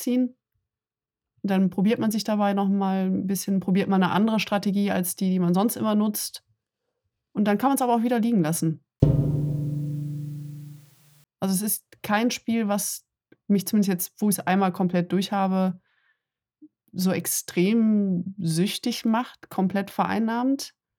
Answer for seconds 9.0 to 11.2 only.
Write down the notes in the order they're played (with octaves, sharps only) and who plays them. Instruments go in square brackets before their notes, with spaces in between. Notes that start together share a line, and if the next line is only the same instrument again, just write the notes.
[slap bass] B2 D3 E3 F3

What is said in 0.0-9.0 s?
ziehen dann probiert man sich dabei noch mal ein bisschen, probiert man eine andere Strategie als die, die man sonst immer nutzt. Und dann kann man es aber auch wieder liegen lassen.